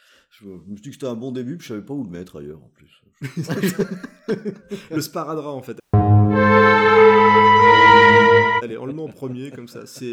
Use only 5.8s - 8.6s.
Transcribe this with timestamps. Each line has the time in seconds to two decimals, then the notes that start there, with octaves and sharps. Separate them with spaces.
5.93 G#2
6.34 A4 C5
6.91 B5
7.59 A2 A#4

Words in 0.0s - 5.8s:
je me suis dit que c'était un bon début, puis je savais pas où le mettre ailleurs en plus. le sparadrap en fait.